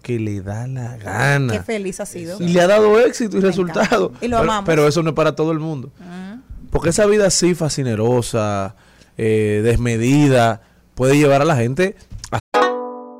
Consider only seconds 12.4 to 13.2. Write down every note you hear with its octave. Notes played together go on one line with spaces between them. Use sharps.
D3 F#3 G#3 B3 G#4
F#4